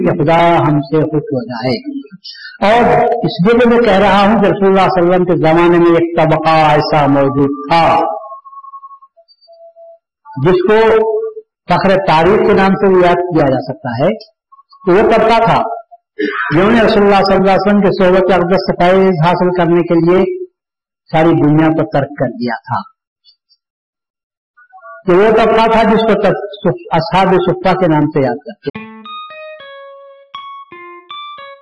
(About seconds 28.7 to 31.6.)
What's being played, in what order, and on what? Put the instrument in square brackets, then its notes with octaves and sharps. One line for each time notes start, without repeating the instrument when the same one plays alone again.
[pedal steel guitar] A3
D#6
D#5
C#5
C#6
F4
D6
C#5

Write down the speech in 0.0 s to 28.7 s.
کہ خدا ہم سے خوش ہو جائے۔ اور اس لیے میں کہہ رہا ہوں کہ رسول اللہ علیہ وسلم کے زمانے میں ایک طبقہ ایسا موجود تھا۔ جس کو فخر تاریخ کے نام سے یاد کیا جا سکتا ہے، تو وہ طبقہ تھا۔ جنہوں نے رسول اللہ صلی اللہ علیہ وسلم کے صحبت اقدس صفائی حاصل کرنے کے لیے ساری دنیا کو ترک کر دیا تھا۔ کہ وہ طبقہ تھا جس کو اصحاب سفا کے نام سے یاد کرتے